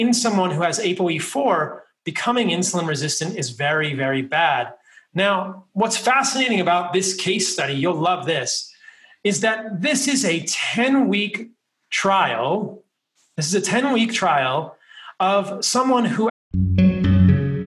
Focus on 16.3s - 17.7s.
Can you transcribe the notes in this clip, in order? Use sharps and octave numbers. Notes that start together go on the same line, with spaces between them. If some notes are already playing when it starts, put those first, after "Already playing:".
F#2
F#3
F#2
C#3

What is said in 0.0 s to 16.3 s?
in someone who has ApoE4, becoming insulin resistant is very, very bad. Now, what's fascinating about this case study, you'll love this, is that this is a 10 week trial. This is a 10 week trial of someone who